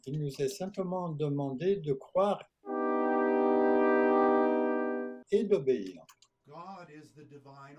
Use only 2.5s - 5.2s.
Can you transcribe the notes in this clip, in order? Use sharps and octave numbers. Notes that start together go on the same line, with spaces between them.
B3 D4 D#4 G4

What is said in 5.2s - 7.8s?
et d'obéir. God is the divine